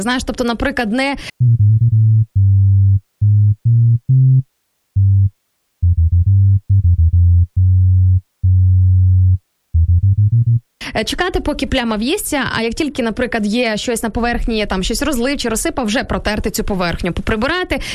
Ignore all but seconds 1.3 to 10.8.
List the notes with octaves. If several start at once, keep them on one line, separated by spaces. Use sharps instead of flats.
B2
A#2
G#2
A2
A#2
A2
G2
G#2
A#2
C3
G2
F2
E2
F2
G2
G2
F2
E2
F2
F#2
F#2
E2
F2
G2
G#2
A#2
A#2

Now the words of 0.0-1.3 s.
Знаєш, тобто, наприклад, не